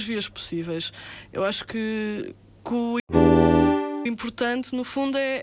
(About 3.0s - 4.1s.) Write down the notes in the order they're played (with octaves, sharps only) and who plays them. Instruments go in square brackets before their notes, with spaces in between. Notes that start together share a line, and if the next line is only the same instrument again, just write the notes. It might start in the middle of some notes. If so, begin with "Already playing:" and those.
[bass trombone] E2 [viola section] D4 G4